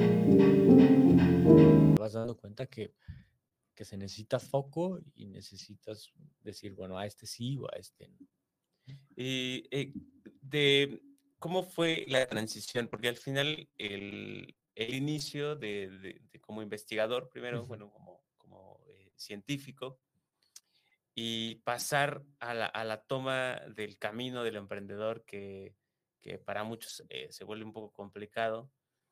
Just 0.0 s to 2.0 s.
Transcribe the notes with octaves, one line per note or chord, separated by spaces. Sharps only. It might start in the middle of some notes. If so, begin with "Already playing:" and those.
Already playing: A#2 F3 G#3
F#2 D3 G3
C#3 F#3 A3 C4
F2 C3 F3
D#2 D#3 G#3 C#4 E4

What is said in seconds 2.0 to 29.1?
vas dando cuenta que, que se necesita foco y necesitas decir, bueno, a este sí o a este no. Y eh, de cómo fue la transición, porque al final el, el inicio de, de- de como investigador, primero, bueno, como, como eh, científico, y pasar a la, a la toma del camino del emprendedor que, que para muchos eh, se vuelve un poco complicado.